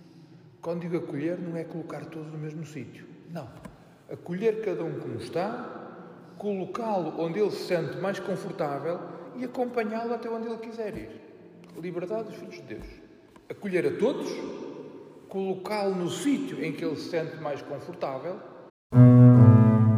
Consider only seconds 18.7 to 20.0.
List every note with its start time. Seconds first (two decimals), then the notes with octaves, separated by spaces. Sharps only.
18.93 B2
19.34 A2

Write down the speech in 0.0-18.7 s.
Quando digo acolher, não é colocar todos no mesmo sítio. Não. Acolher cada um como está, colocá-lo onde ele se sente mais confortável e acompanhá-lo até onde ele quiser ir liberdade dos filhos de Deus. Acolher a todos, colocá-lo no sítio em que ele se sente mais confortável